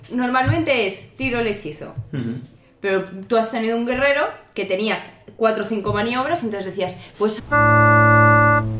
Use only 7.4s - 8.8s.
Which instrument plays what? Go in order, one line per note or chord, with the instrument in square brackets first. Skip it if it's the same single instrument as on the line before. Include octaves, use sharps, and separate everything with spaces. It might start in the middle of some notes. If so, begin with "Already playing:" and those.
[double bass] A2 [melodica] D4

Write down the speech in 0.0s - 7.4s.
normalmente es tiro el hechizo. Ujú. Pero tú has tenido un guerrero que tenías cuatro o cinco maniobras, entonces decías, pues